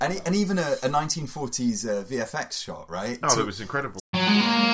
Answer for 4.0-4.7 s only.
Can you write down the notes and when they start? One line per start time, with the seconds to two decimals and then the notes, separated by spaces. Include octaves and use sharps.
4.14 F#3
4.27 G#3
4.40 A#3